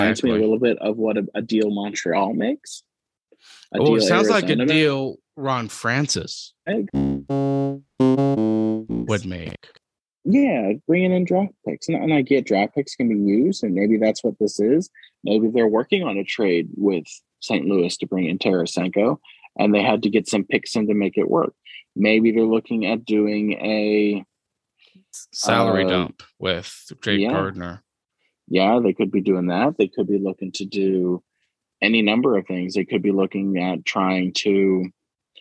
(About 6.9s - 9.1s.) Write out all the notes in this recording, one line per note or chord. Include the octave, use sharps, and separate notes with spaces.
C#2
C#3
C3
C#3
A2
A#1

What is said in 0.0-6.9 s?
reminds me a little bit of what a, a deal Montreal makes. oh, it sounds Arizona like a deal Ron Francis makes.